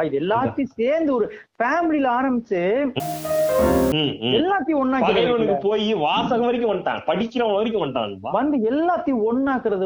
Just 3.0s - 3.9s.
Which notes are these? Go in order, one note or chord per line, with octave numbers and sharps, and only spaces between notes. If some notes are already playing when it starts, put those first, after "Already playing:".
Already playing: D#3 F5
D#5
C5
C#2 C3 F3 C#5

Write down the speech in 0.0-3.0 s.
இது எல்லாத்தையும் சேர்ந்து ஒரு ஃபேமிலில ஆரம்பிச்சு.